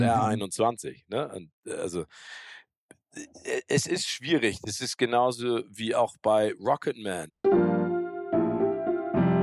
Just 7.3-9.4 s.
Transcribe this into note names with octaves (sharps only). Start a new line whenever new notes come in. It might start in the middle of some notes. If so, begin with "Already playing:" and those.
G4
G2 F3 A#3 D4 F4
A#1 A2 F3 E4
G4
F4
F2 C3 G3 E4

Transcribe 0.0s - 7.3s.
er 21. Ne? Und, äh, also äh, es ist schwierig. Es ist genauso wie auch bei Rocketman.